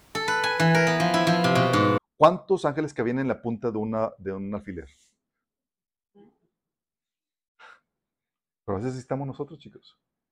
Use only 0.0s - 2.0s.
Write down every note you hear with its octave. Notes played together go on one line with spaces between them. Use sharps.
A4
B4
G#5
E3
A#4
B3
F3
E4
F3
C3
B2
G#2